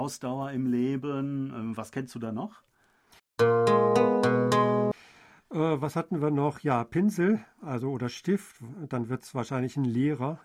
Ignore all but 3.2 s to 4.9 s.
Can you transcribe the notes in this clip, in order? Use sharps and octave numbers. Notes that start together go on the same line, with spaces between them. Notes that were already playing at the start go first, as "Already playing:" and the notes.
A#2
G#3
B3
B2
G#3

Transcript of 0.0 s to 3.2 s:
Ausdauer im Leben. Ähm, was kennst du da noch?